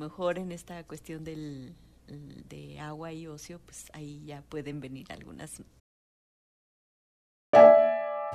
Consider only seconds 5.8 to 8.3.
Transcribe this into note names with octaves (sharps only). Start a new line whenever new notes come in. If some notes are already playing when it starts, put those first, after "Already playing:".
D5 E5 G#5